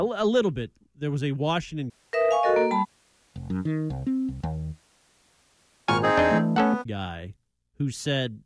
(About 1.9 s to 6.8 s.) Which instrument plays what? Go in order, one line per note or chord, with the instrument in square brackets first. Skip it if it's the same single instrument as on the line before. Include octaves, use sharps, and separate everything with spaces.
[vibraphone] A#4 B4 E5 D#6
F5 G#5 C#6
F#4 A4 A#4 D#5
A#3
G3 A5 B5
[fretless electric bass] F1
F#2
D#3
C2
C4
C2
D#2
[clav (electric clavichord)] G#1 A#2 G#5 [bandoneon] C#6 F6
[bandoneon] C4 D#4 G#4
[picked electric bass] E1 E2 [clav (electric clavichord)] D4 D#5
[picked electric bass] E3 F3 A3
[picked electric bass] A3 [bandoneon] B3 [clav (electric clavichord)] C#4 A4 F#5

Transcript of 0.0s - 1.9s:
a, a little bit. There was a Washington